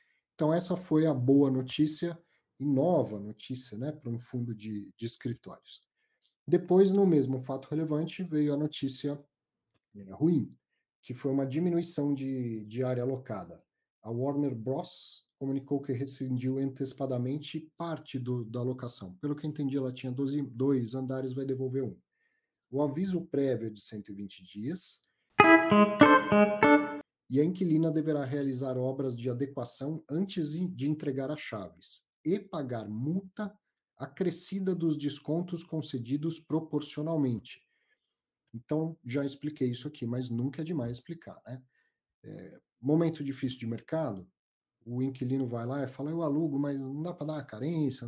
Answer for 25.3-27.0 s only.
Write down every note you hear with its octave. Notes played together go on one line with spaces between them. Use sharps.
E4 G#4
G#3
D4 A4 C5
G#3
D4 A4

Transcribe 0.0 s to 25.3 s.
Então, essa foi a boa notícia e nova notícia né, para um fundo de, de escritórios. Depois, no mesmo fato relevante, veio a notícia é, ruim, que foi uma diminuição de, de área alocada. A Warner Bros. Comunicou que rescindiu antecipadamente parte do, da alocação. Pelo que entendi, ela tinha 12, dois andares, vai devolver um o aviso prévio é de 120 dias